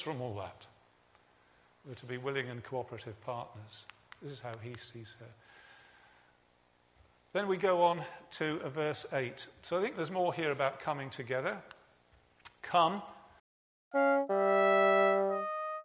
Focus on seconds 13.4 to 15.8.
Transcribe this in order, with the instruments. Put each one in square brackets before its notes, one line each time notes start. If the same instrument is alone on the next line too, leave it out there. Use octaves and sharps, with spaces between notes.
[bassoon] C#4 [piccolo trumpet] F5
[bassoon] G3 [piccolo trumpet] E5
[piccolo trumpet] D#5